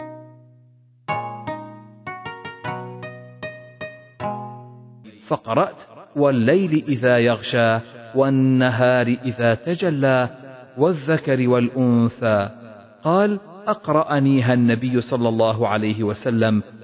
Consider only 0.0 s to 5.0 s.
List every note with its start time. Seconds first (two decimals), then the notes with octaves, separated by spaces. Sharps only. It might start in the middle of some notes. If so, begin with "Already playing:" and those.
Already playing: B2 D#4
1.08 A#2 G#3 C#5
1.47 D#4
2.07 F#4
2.25 A#4
2.45 A#4
2.64 B2 F#3 B4
3.03 D#5
3.43 D#5
3.81 D#5
4.20 B2 G#3 E5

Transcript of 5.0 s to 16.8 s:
فقرأت والليل إذا يغشى والنهار إذا تجلى والذكر والأنثى. قال أقرأنيها النبي صلى الله عليه وسلم